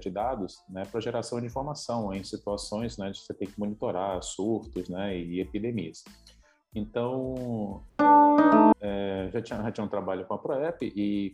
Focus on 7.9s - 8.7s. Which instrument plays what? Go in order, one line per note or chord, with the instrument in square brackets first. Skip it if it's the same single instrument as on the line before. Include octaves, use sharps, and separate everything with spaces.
[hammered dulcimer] D4
D#4
A3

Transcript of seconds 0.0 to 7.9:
de dados né, para geração de informação em situações né, de você ter que monitorar surtos né, e epidemias. Então,